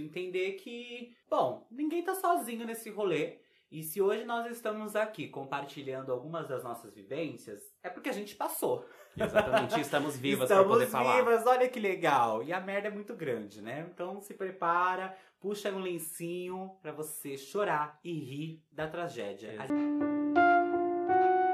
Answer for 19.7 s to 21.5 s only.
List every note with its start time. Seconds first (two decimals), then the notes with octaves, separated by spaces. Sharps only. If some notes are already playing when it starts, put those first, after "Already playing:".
Already playing: D4
20.01 D4
20.36 F4 F5
20.73 F4
21.09 F#4 F#5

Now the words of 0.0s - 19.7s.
Entender que, bom, ninguém tá sozinho nesse rolê. E se hoje nós estamos aqui compartilhando algumas das nossas vivências, é porque a gente passou. Exatamente, estamos vivas para Estamos poder falar. vivas, olha que legal. E a merda é muito grande, né? Então se prepara, puxa um lencinho pra você chorar e rir da tragédia Exato.